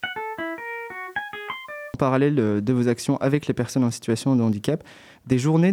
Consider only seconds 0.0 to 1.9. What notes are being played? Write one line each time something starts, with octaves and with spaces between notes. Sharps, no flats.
F#5
A4
E4
A#4
F#4
G#5
G#4
C6
D5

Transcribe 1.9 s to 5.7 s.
parallèle de vos actions avec les personnes en situation de handicap, des journées